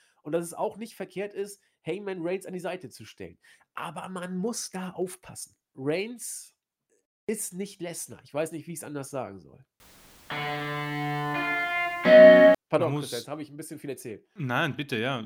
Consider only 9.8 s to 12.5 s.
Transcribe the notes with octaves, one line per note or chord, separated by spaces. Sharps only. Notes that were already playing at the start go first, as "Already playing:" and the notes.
D3
F4
F#3 B3 C#4 D#5